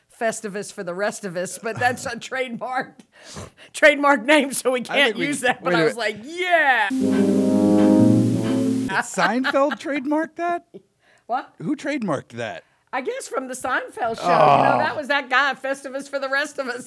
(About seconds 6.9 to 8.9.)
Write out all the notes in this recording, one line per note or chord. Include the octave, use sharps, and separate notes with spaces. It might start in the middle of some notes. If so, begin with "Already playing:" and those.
Already playing: C4
G#2 G3
G3
G#2 C4
G3
F#3
C4
A#2
F#3
A2 F#3
C4
A3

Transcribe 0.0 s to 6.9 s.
Festivus for the rest of us, but that's a trademark trademark name, so we can't think we- use that. But I was like, yeah.